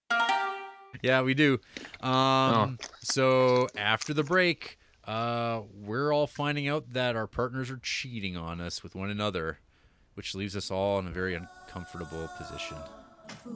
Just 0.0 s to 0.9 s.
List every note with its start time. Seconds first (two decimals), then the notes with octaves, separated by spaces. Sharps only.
0.10 A#3
0.20 A#4
0.29 G4